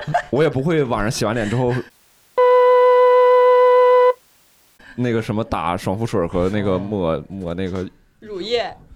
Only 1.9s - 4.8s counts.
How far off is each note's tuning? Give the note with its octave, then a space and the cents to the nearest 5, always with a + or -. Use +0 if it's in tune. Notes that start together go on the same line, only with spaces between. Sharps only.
B4 +15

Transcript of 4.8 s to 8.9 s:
那个什么打爽肤水和那个抹抹那个乳液。